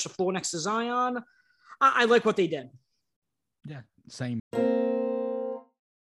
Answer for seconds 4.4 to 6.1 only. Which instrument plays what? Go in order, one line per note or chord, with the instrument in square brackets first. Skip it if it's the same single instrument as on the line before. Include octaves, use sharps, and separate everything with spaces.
[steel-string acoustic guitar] A#3 C4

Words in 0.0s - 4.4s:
the floor next to Zion. I, I like what they did. Yeah, same